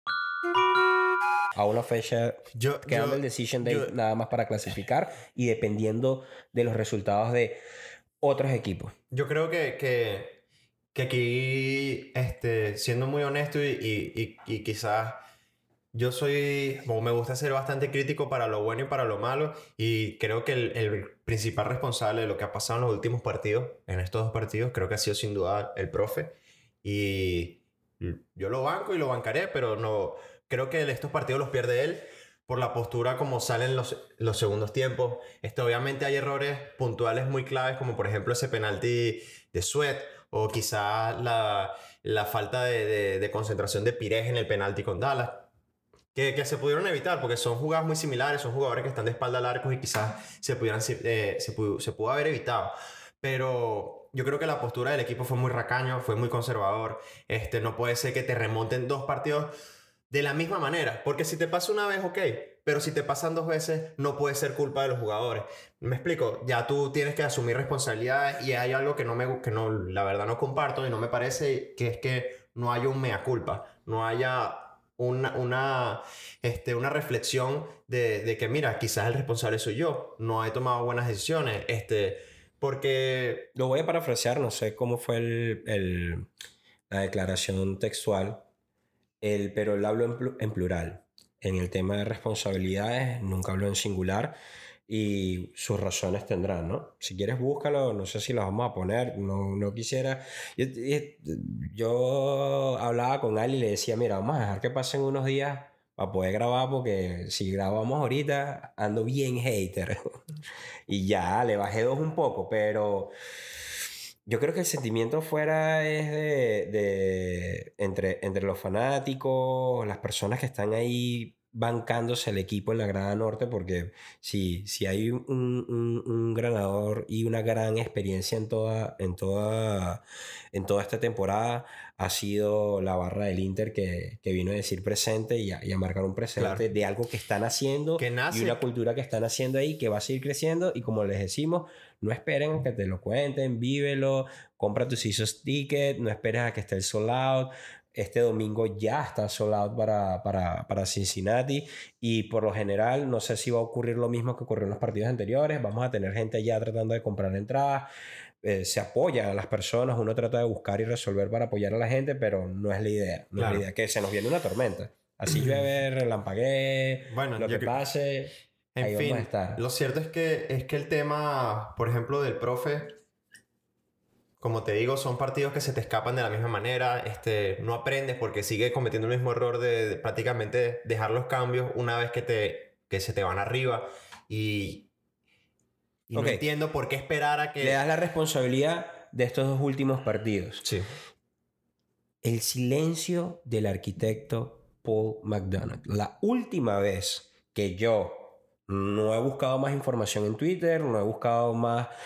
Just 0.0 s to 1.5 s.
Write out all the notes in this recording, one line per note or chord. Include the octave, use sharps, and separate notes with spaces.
D6 F6 F#6
F4
F#4 B5 D6 D7
F#4 F6
G#5